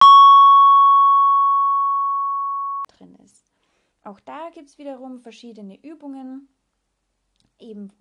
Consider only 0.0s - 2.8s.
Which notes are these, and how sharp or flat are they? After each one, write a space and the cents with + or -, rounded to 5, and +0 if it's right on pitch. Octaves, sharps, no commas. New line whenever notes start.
C#6 +0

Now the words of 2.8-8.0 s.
drin ist. Auch da gibt es wiederum verschiedene Übungen, eben